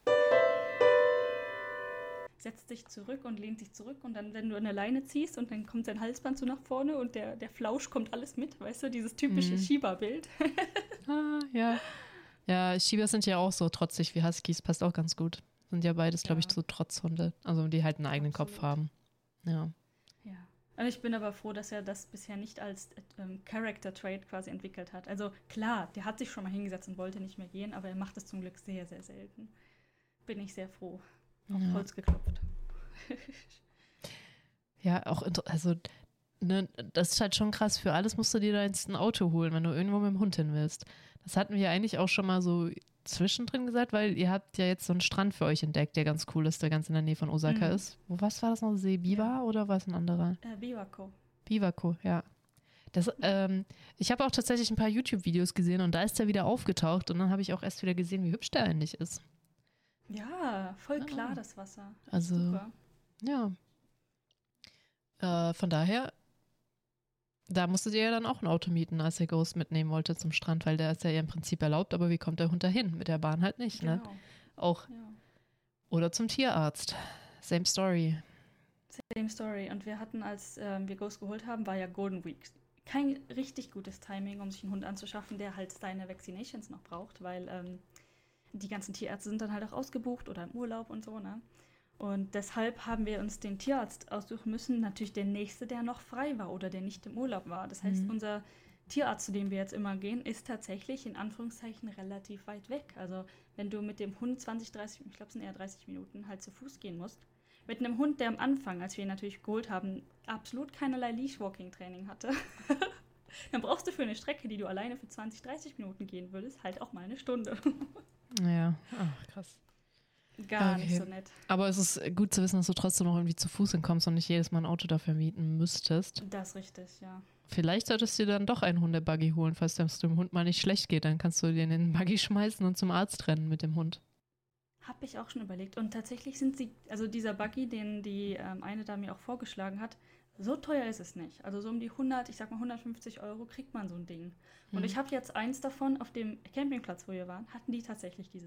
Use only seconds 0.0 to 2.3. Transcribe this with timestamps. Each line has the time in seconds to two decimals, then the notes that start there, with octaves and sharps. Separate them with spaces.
0.07 B4 D5
0.31 C5 E5
0.81 B4 D5